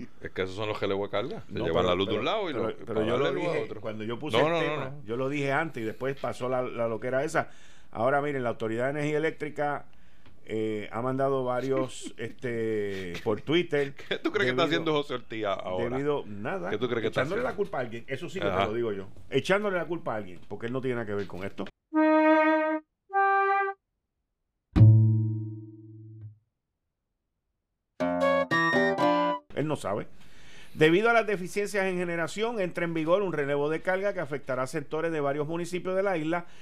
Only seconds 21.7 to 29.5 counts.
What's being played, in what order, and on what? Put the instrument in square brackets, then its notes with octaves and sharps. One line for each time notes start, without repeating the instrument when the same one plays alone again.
[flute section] D#4
G4
[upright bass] A2 D#4
[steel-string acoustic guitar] F2
[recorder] C#5
[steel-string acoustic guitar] E3 [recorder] A#6
[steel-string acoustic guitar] E2 G4
[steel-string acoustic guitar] F3 D4 F4 [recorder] B5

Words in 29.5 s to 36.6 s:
Él no sabe. Debido a las deficiencias en generación, entra en vigor un relevo de carga que afectará a sectores de varios municipios de la isla.